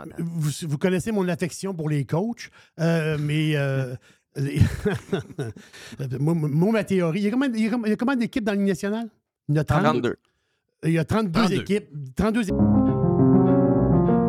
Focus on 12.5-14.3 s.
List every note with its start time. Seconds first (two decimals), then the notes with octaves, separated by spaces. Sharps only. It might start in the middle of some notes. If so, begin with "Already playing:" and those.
Already playing: C2 G#3 C#4
12.59 G#2
12.74 C4
12.88 C3
13.03 F3
13.19 C3
13.33 F#3
13.48 C#4
13.63 A#2
13.78 C2
13.92 F3
14.08 A#3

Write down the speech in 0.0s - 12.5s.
en temps. Vous, vous connaissez mon affection pour les coachs, euh, mais euh, moi, ma théorie, il y a combien, il y a combien- il y a combien d'équipes dans la Ligue nationale? Il y en a 30. 32. Il y a 32 32. équipes. 32